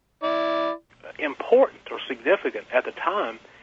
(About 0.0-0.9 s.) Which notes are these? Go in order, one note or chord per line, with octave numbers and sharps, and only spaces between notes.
E4 D5